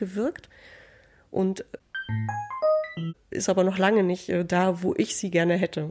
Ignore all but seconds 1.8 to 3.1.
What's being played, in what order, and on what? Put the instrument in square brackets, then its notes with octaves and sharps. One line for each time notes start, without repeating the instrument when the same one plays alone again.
[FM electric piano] G6
A2
G#5
C6
D#5
B6
E3